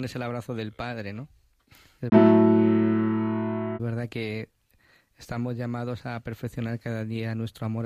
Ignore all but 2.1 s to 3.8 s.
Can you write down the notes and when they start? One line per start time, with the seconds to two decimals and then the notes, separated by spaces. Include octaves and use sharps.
2.12 A2 F#3 A3